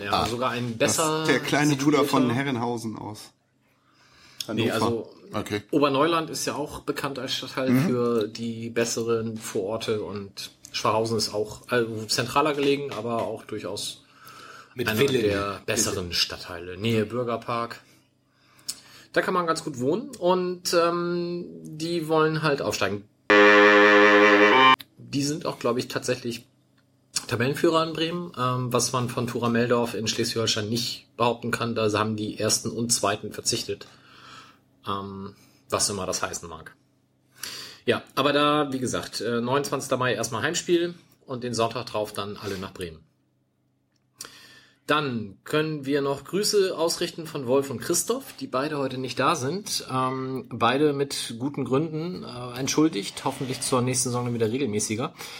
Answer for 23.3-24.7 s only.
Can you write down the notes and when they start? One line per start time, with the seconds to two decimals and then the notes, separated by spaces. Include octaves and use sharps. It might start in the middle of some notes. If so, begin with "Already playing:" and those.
Already playing: G#2
24.52 C3